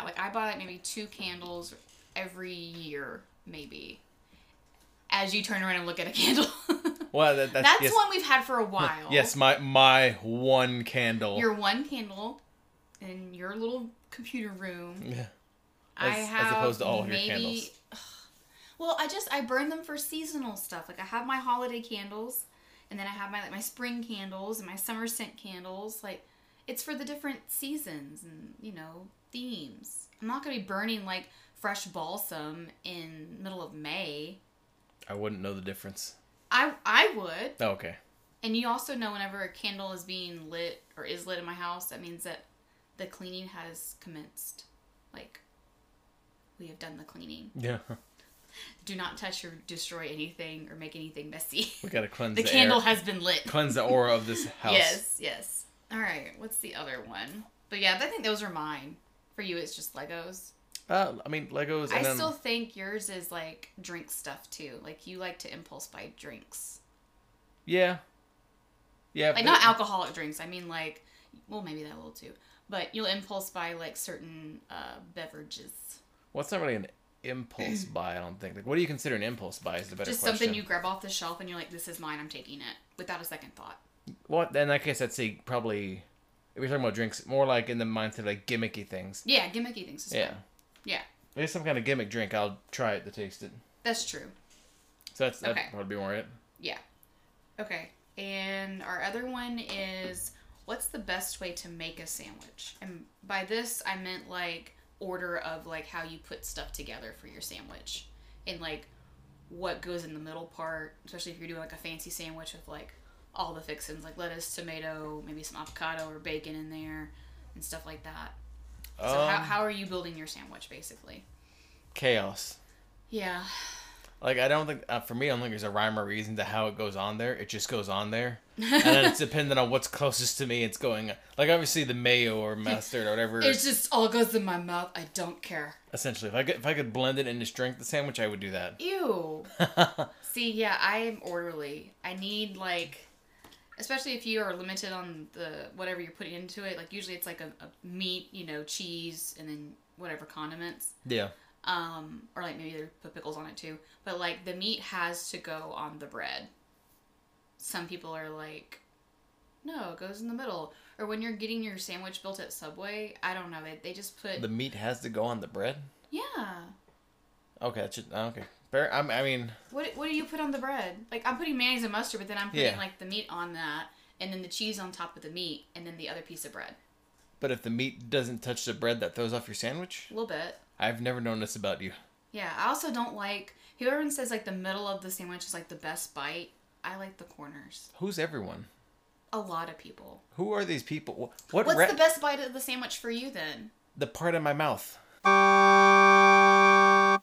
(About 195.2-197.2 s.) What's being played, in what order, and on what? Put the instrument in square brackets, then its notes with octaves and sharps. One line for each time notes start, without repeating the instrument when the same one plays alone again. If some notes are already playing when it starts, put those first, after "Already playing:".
[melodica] G3 G5 C#6 D6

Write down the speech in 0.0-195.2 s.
Like I buy like maybe two candles every year, maybe. As you turn around and look at a candle. Well, that, that's, That's yes, one we've had for a while. Yes, my my one candle. Your one candle in your little computer room. yeah. I As- as have opposed to all of your maybe, candles. Well, I just I burn them for seasonal stuff. Like I have my holiday candles, and then I have my like my spring candles and my summer scent candles. Like it's for the different seasons and you know themes. I'm not gonna be burning like fresh balsam in middle of May. I wouldn't know the difference. I I would. Oh, okay. And you also know whenever a candle is being lit or is lit in my house, that means that the cleaning has commenced. Like, we have done the cleaning. Yeah. Do not touch or destroy anything or make anything messy. We gotta cleanse the the, candle air, has been lit. cleanse the aura of this house. Yes, yes. All right, what's the other one? But yeah, I think those are mine. For you, it's just Legos. Uh, I mean Legos, and I then still think yours is like drink stuff too. Like, you like to impulse buy drinks. yeah, yeah. like but- not alcoholic drinks. I mean like, well maybe that little too. But you'll impulse buy like certain uh, beverages. Well, it's not really an impulse buy. I don't think. Like, what do you consider an impulse buy? Is the better Just question. something you grab off the shelf and you're like, this is mine. I'm taking it without a second thought. Well, in that case, I'd say probably. If we're talking about drinks, more like in the mindset of like gimmicky things. Yeah, gimmicky things. Yeah. Yeah, it's some kind of gimmick drink, I'll try it to taste it. that's true. So that's that'd Okay. probably be more it. Yeah. Okay. And our other one is what's the best way to make a sandwich? And by this I meant like order of like how you put stuff together for your sandwich. And like what goes in the middle part, especially if you're doing like a fancy sandwich with like all the fixings like lettuce, tomato, maybe some avocado or bacon in there and stuff like that. So how, Um, how are you building your sandwich basically? chaos. Yeah. Like I don't think uh, for me, I don't think there's a rhyme or reason to how it goes on there. It just goes on there, and then it's dependent on what's closest to me. It's going like obviously the mayo or mustard or whatever. It just all goes in my mouth. I don't care. essentially, if I could if I could blend it and just drink the sandwich, I would do that. Ew. See, yeah, I am orderly. I need like, especially if you are limited on the whatever you're putting into it. Like usually it's like a, a meat, you know, cheese, and then whatever condiments. Yeah. Um, or like maybe they put pickles on it too. But like the meat has to go on the bread. Some people are like, no, it goes in the middle. Or when you're getting your sandwich built at Subway, I don't know. They, they just put The meat has to go on the bread. yeah. Okay, should, okay. I'm, I mean, What what do you put on the bread? Like I'm putting mayonnaise and mustard, but then I'm putting Yeah. like the meat on that, and then the cheese on top of the meat, and then the other piece of bread. but if the meat doesn't touch the bread, that throws off your sandwich. A little bit. I've never known this about you. Yeah. I also don't like whoever says like the middle of the sandwich is like the best bite. I like the corners. Who's everyone? A lot of people. Who are these people? What? What's ra- the best bite of the sandwich for you then? the part of my mouth.